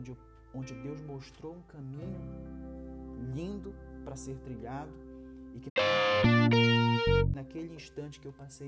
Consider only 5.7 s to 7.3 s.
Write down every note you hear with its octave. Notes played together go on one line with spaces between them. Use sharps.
C5 D#5
A#2 D4
A#4
F#1